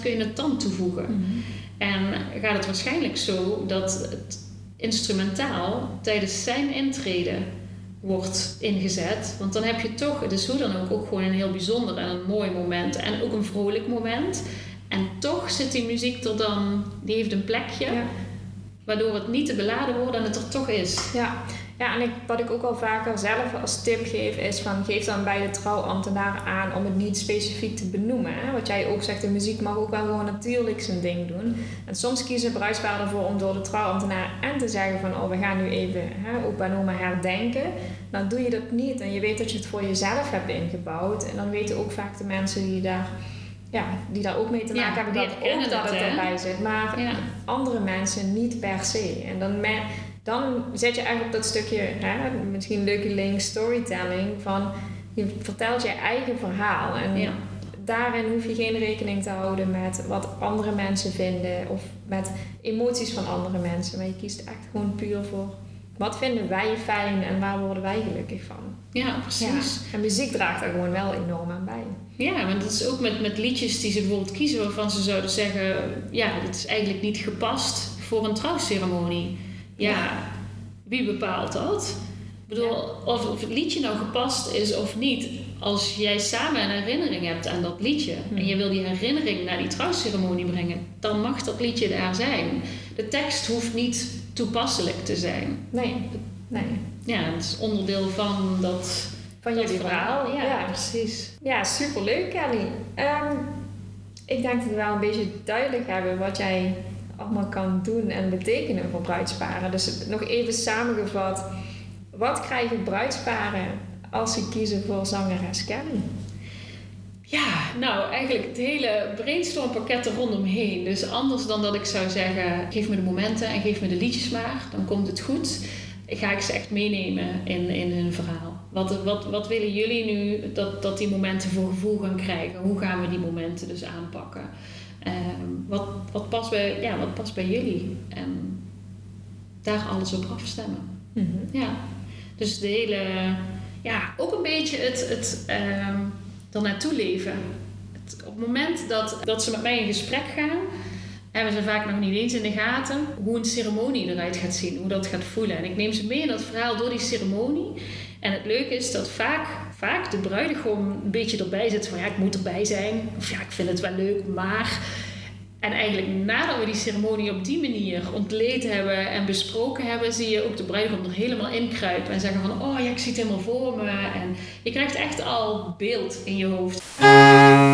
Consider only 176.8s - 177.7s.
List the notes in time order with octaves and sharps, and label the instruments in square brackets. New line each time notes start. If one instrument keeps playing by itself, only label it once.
[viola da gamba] C#3 [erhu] G#4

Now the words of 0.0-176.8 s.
kun je het dan toevoegen? En gaat het waarschijnlijk zo dat het instrumentaal tijdens zijn intrede wordt ingezet. Want dan heb je toch, het is hoe dan ook, ook gewoon een heel bijzonder en een mooi moment. En ook een vrolijk moment. En toch zit die muziek er dan, die heeft een plekje. Ja. Waardoor het niet te beladen wordt en het er toch is. Ja, ja en ik, wat ik ook al vaker zelf als tip geef is van geef dan bij de trouwambtenaar aan om het niet specifiek te benoemen. Hè? Wat jij ook zegt, de muziek mag ook wel gewoon natuurlijk zijn ding doen. En soms kiezen bruidsparen ervoor om door de trouwambtenaar en te zeggen van oh we gaan nu even hè, opa en oma herdenken. Dan doe je dat niet en je weet dat je het voor jezelf hebt ingebouwd. En dan weten ook vaak de mensen die daar, ja, die daar ook mee te Ja, maken hebben dat ook dat het, erbij zit. Maar Ja. andere mensen niet per se. En dan, dan zet je eigenlijk op dat stukje, hè, misschien leuke link storytelling van je vertelt je eigen verhaal. En Ja. daarin hoef je geen rekening te houden met wat andere mensen vinden of met emoties van andere mensen. Maar je kiest echt gewoon puur voor wat vinden wij fijn en waar worden wij gelukkig van. Ja, precies. Ja. En muziek draagt daar gewoon wel enorm aan bij. Ja, want dat is ook met, met liedjes die ze bijvoorbeeld kiezen waarvan ze zouden zeggen: ja, dit is eigenlijk niet gepast voor een trouwceremonie. Ja, wie bepaalt dat? Ik bedoel, of, of het liedje nou gepast is of niet. Als jij samen een herinnering hebt aan dat liedje en je wil die herinnering naar die trouwceremonie brengen, dan mag dat liedje daar zijn. De tekst hoeft niet toepasselijk te zijn. Nee, nee. Ja, het is onderdeel van dat. Van dat jullie verhaal. Ja, Ja, precies. ja superleuk Kelly. Ehm, ik denk dat we wel een beetje duidelijk hebben wat jij allemaal kan doen en betekenen voor bruidsparen. Dus nog even samengevat. Wat krijgen bruidsparen als ze kiezen voor zangeres Kelly? Ja, nou eigenlijk het hele brainstormpakket er rondomheen. Dus anders dan dat ik zou zeggen, geef me de momenten en geef me de liedjes maar, dan komt het goed. Ga ik ze echt meenemen in, in hun verhaal. Wat, wat, wat willen jullie nu dat, dat die momenten voor gevoel gaan krijgen? Hoe gaan we die momenten dus aanpakken? Ehm, wat, wat, past bij, ja, wat past bij jullie? En daar alles op afstemmen. Ja, dus de hele, ja, ook een beetje het, het ehm er naartoe leven. Het, op het moment dat, dat ze met mij in gesprek gaan, hebben ze vaak nog niet eens in de gaten hoe een ceremonie eruit gaat zien, hoe dat gaat voelen. En ik neem ze mee in dat verhaal door die ceremonie. En het leuke is dat vaak, vaak de bruidegom een beetje erbij zit van ja, ik moet erbij zijn. Of ja, ik vind het wel leuk, maar... En eigenlijk nadat we die ceremonie op die manier ontleed hebben en besproken hebben, zie je ook de bruidegom er helemaal in kruipen en zeggen van, oh ja, ik zie het helemaal voor me. En je krijgt echt al beeld in je hoofd